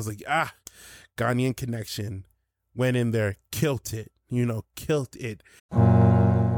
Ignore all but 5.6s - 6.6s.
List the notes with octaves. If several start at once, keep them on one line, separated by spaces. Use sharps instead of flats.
F#2 A#2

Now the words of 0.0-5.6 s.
was like, ah, Ghanaian connection. Went in there, killed it, you know, killed it.